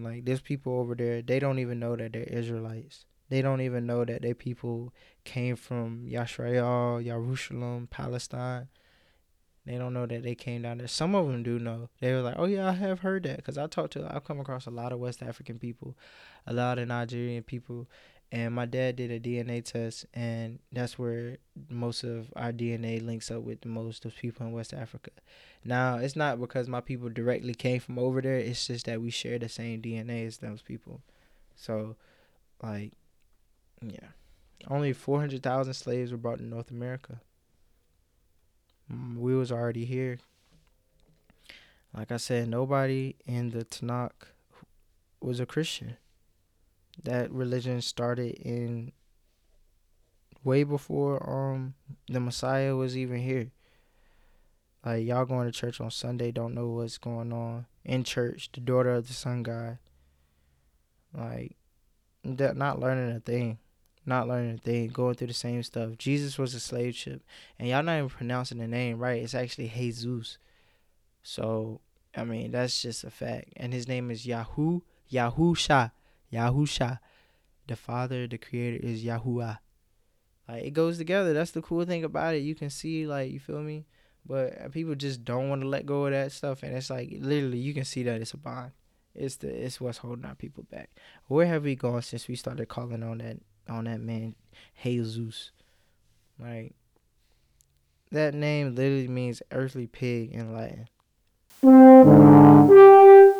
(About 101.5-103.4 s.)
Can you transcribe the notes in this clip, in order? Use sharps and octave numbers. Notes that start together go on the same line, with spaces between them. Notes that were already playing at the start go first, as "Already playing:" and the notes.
C4
G#2 D3
G4